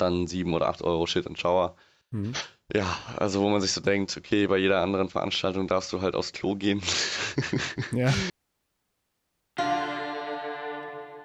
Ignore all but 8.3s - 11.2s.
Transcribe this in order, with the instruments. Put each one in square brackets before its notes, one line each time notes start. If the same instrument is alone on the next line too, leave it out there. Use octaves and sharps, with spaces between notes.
[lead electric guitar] D3 [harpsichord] F4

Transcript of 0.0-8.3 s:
dann 7 oder 8 Euro Shit-and-Shower. Mhm. Ja, also wo man sich so denkt, okay, bei jeder anderen Veranstaltung darfst du halt aufs Klo gehen. ja.